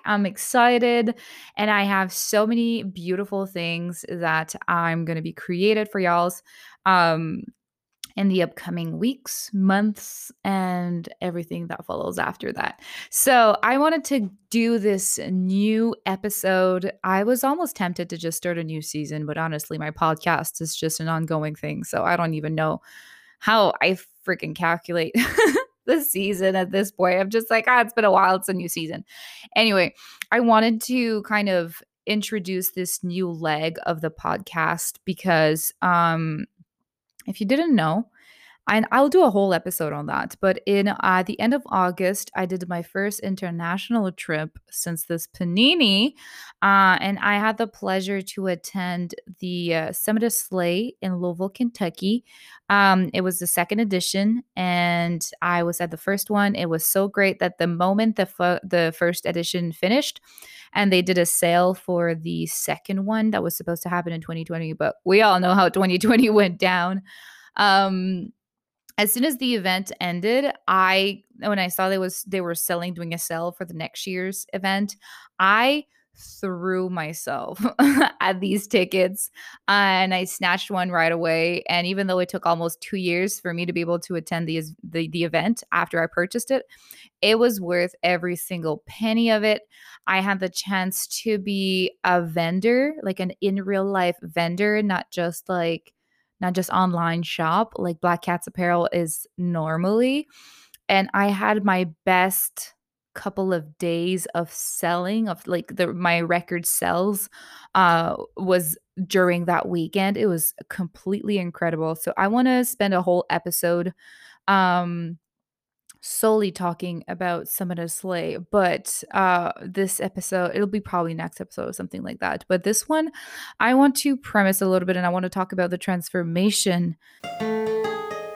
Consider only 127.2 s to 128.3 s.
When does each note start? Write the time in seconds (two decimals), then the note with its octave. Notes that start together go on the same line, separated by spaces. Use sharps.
127.24 F5
127.40 A3
127.66 A3
127.84 G#4
128.11 D#5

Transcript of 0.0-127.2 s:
I'm excited and I have so many beautiful things that I'm going to be created for y'all's. Um in the upcoming weeks, months, and everything that follows after that. So, I wanted to do this new episode. I was almost tempted to just start a new season, but honestly, my podcast is just an ongoing thing. So, I don't even know how I freaking calculate. the season at this point. I'm just like, ah, it's been a while. It's a new season. Anyway, I wanted to kind of introduce this new leg of the podcast because um if you didn't know, and I'll do a whole episode on that. But in uh, the end of August, I did my first international trip since this panini, uh, and I had the pleasure to attend the uh, Summit of Slay in Louisville, Kentucky. Um, it was the second edition, and I was at the first one. It was so great that the moment the f- the first edition finished, and they did a sale for the second one that was supposed to happen in 2020, but we all know how 2020 went down. Um, as soon as the event ended, I when I saw they was they were selling doing a sale for the next year's event, I threw myself at these tickets and I snatched one right away. And even though it took almost two years for me to be able to attend the, the, the event after I purchased it, it was worth every single penny of it. I had the chance to be a vendor, like an in real life vendor, not just like not just online shop like Black Cats Apparel is normally. And I had my best couple of days of selling of like the my record sales uh was during that weekend it was completely incredible so i want to spend a whole episode um solely talking about Summit of Slay, but uh, this episode, it'll be probably next episode or something like that. But this one, I want to premise a little bit and I want to talk about the transformation